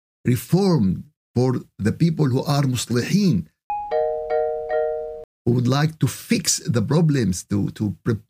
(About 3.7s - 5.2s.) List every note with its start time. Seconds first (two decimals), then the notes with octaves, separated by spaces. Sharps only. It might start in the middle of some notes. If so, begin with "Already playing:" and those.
Already playing: G#5
3.91 A#4 D#5 F#5
4.30 A#4 D#5 F#5
4.69 A#4 D#5 F#5